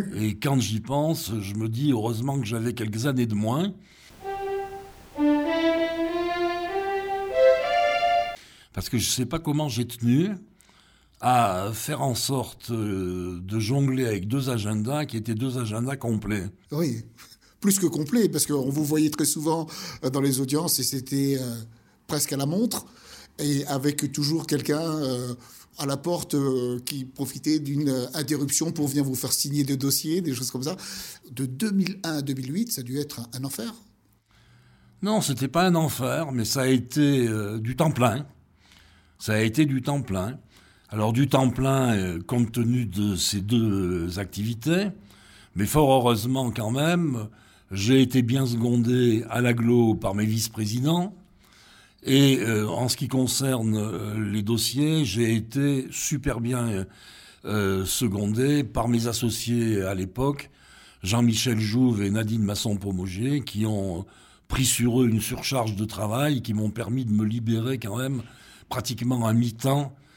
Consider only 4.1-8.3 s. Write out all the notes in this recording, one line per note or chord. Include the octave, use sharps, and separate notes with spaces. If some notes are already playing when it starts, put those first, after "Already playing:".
G4
D4
E4
E4
F4
G4
C5 E5
D5 F5